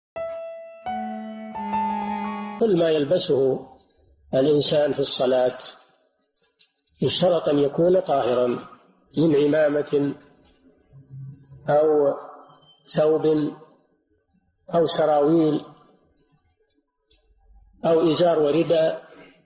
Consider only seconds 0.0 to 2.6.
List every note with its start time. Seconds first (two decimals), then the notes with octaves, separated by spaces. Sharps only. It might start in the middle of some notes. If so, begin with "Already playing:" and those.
0.16 E5
0.86 A3 F#5
1.55 G#3 A5
1.73 A5
1.90 G#5
2.02 G#5
2.07 A5
2.24 C#6